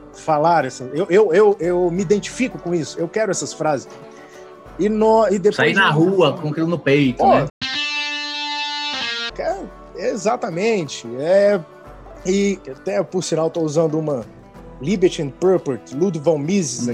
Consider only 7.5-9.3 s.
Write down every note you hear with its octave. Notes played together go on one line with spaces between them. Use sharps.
C4
D4
C4
A#3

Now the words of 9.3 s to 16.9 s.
Cara, exatamente. É e até por sinal estou usando uma Liberty and Purport Ludwig von Mises uhum.